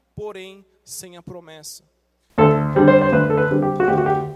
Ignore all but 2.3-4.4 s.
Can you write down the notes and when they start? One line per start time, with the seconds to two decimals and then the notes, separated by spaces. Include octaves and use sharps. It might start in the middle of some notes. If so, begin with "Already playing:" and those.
2.38 D2 A4
2.75 D3 G3 C4
2.88 C5
3.02 C5
3.12 D2 B4
3.30 A4
3.37 B4
3.50 D3 G3 C4
3.62 G4
3.80 F#4
3.88 D2 G4
3.98 F#4
4.06 G4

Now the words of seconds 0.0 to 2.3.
porém sem a promessa.